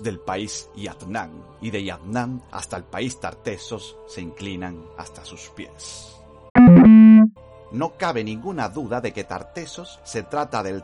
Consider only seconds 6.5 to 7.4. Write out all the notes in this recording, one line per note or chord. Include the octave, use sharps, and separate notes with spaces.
B3
F3
C4
A3